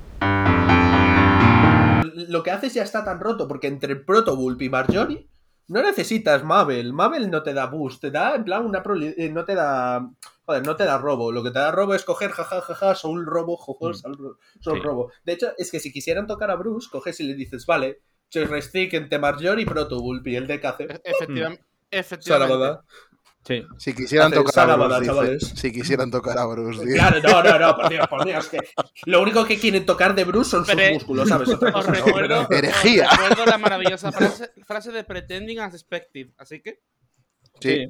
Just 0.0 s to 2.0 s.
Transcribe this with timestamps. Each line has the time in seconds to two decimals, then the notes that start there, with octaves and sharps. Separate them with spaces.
0.21 G2
0.46 F2
0.69 F2
0.93 G2
1.16 G2
1.40 A#2
1.63 D#3